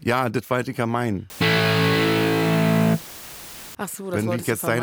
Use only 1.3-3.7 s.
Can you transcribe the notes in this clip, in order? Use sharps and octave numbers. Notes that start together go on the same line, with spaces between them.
E3 A3